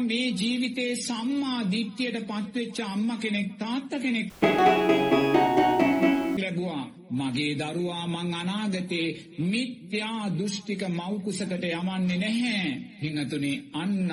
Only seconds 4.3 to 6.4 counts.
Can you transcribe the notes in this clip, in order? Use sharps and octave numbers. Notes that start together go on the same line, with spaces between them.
F#3 E4 G#4
F#4
F#3 E4 G#4
C#3 E4 G#4
C#3 E4 G#4
B2 D#4 F#4
B2 D#4 F#4
F#3 C#4 E4
F#3 C#4 E4